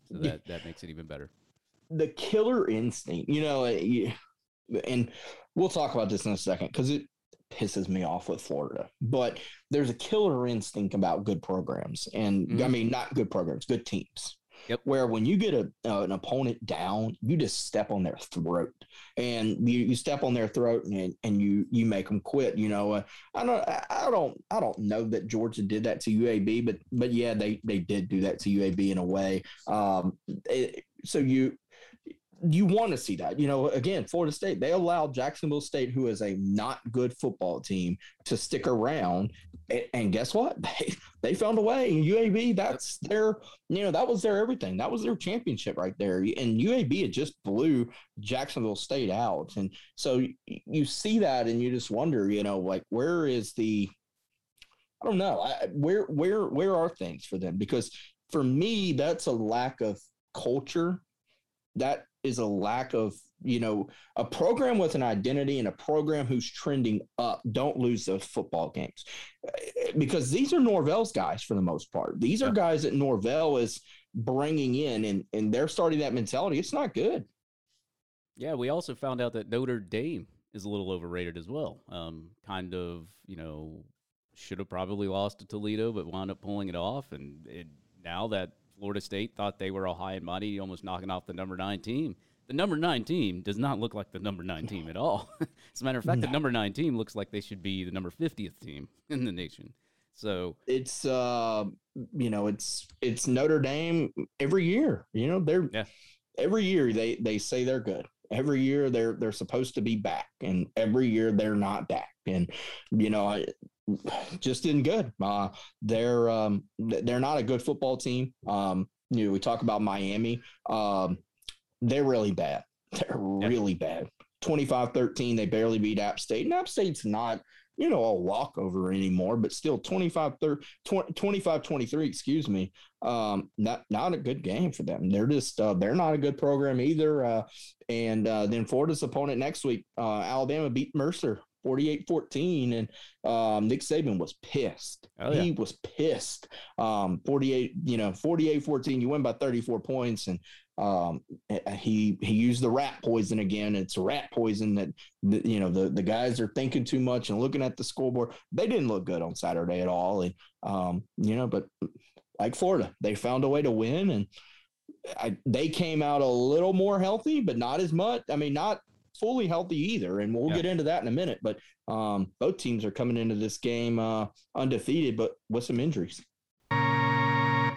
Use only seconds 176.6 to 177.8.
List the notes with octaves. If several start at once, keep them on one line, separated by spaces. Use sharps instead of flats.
A#2 C#3 A#4 C#5 A#5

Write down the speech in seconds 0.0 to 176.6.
So that, that makes it even better. The killer instinct, you know, and we'll talk about this in a second because it pisses me off with Florida. But there's a killer instinct about good programs. And mm-hmm. I mean, not good programs, good teams. Yep. Where when you get a uh, an opponent down, you just step on their throat, and you, you step on their throat, and and you you make them quit. You know, uh, I don't I don't I don't know that Georgia did that to UAB, but but yeah, they they did do that to UAB in a way. Um, it, so you you want to see that. You know, again, Florida State, they allowed Jacksonville State, who is a not good football team, to stick around. And, guess what? They, they found a way. UAB, that's their, you know, that was their everything. That was their championship right there. And UAB had just blew Jacksonville State out. And so you see that and you just wonder, you know, like, where is the, I don't know, I, where, where, where are things for them? Because for me, that's a lack of culture that is a lack of you know a program with an identity and a program who's trending up. Don't lose those football games. Because these are norvell's guys for the most part. These are guys that norvell is bringing in and and they're starting that mentality. It's not good. Yeah we also found out that notre dame is a little overrated as well. Um, kind of you know should have probably lost to toledo but wound up pulling it off. And it, now that Florida State thought they were all high and mighty, almost knocking off the number nine team. The number nine team does not look like the number nine team at all. As a matter of fact, no. the number nine team looks like they should be the number 50th team in the nation. So it's, uh, you know, it's, it's Notre Dame every year, you know, they're, yeah. every year they, they say they're good. Every year they're, they're supposed to be back and every year they're not back. And, you know, I, just didn't good. Uh, they're um, they're not a good football team. Um, you know, we talk about Miami. Um, they're really bad. They're really bad. 25-13, they barely beat App State. And App State's not, you know, a walkover anymore, but still 25 25 23, excuse me. Um, not not a good game for them. They're just uh, they're not a good program either. Uh, and uh, then Florida's opponent next week, uh, Alabama beat Mercer 48-14 and um, Nick Saban was pissed. Oh, yeah. He was pissed. Um, 48, you know, 48-14 you win by 34 points and um, he he used the rat poison again. It's rat poison that you know the the guys are thinking too much and looking at the scoreboard. They didn't look good on Saturday at all, and um, you know, but like Florida, they found a way to win, and I, they came out a little more healthy, but not as much. I mean, not fully healthy either, and we'll Yeah. get into that in a minute. But um, both teams are coming into this game uh, undefeated, but with some injuries.